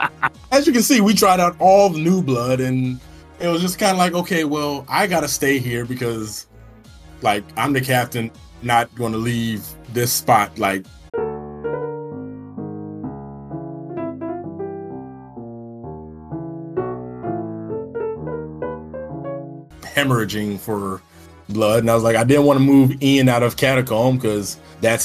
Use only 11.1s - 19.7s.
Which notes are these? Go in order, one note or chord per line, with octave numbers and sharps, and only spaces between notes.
A#4
D2 A4
D3 A#4
B4
A#4
G#1
G#2 D#3
C#2
C#3 E3
F4
G#1 E4
E4
F4
G2 E3
G4
C2
A#2
D#2
C#3 E3
B1 F#4
A2 E3 F4
F1 A4
A#4
A4
D#2 D#3
B4
A#4
D#2 B4
C5
C#3 E3
C#5